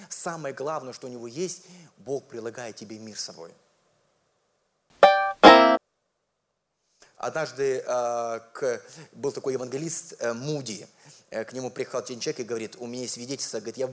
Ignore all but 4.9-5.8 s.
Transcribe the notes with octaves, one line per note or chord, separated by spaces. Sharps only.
D5 G5
A#3 C4 E4 G#4 A#5